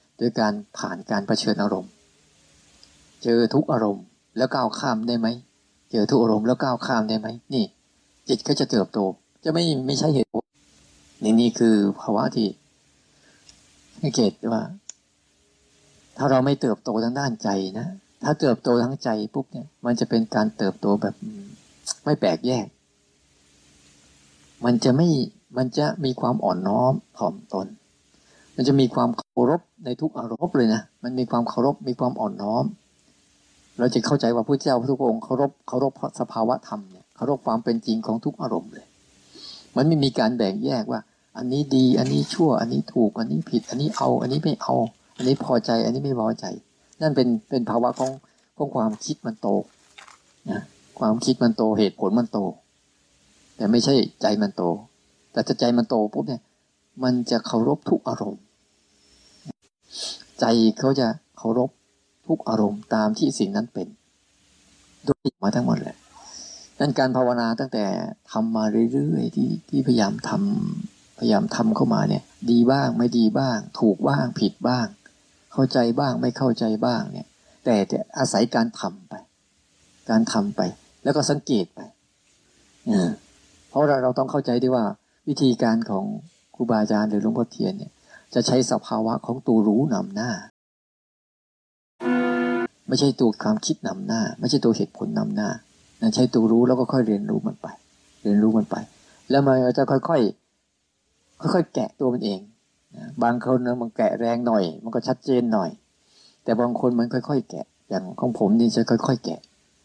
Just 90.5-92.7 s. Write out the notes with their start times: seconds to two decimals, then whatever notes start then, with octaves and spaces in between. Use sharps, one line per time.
92.02 B3 F4